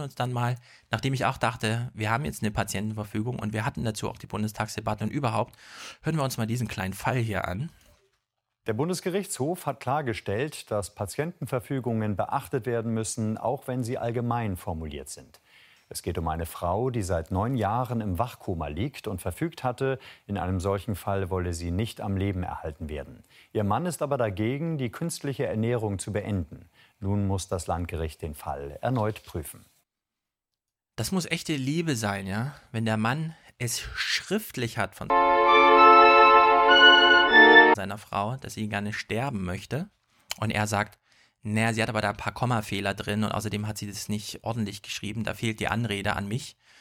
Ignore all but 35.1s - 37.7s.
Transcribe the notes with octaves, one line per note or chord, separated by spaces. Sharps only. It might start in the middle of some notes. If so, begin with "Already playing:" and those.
Already playing: C#4 F4 A4
D6
E6
F#6
A#3 D#4 F#4 A4 A6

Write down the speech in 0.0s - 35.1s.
uns dann mal, nachdem ich auch dachte, wir haben jetzt eine Patientenverfügung und wir hatten dazu auch die Bundestagsdebatte und überhaupt, hören wir uns mal diesen kleinen Fall hier an. Der Bundesgerichtshof hat klargestellt, dass Patientenverfügungen beachtet werden müssen, auch wenn sie allgemein formuliert sind. Es geht um eine Frau, die seit neun Jahren im Wachkoma liegt und verfügt hatte, in einem solchen Fall wolle sie nicht am Leben erhalten werden. Ihr Mann ist aber dagegen, die künstliche Ernährung zu beenden. Nun muss das Landgericht den Fall erneut prüfen. Das muss echte Liebe sein, ja? Wenn der Mann es schriftlich hat von